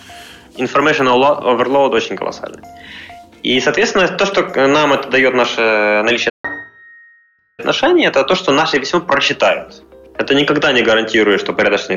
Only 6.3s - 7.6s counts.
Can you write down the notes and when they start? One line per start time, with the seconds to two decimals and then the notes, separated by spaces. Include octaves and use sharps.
6.44 A#6